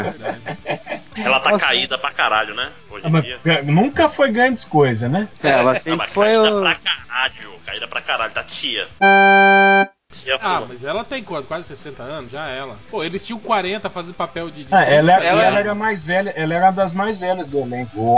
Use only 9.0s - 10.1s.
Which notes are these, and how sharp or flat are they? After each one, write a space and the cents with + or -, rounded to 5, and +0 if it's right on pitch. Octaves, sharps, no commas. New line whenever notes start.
G3 +0 G5 +0